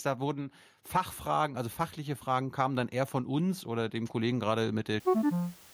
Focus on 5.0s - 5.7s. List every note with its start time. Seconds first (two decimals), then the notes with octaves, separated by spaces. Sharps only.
5.07 F#4
5.15 A3
5.23 D4
5.31 F3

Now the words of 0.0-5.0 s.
Da wurden Fachfragen, also fachliche Fragen kamen dann eher von uns oder dem Kollegen gerade mit der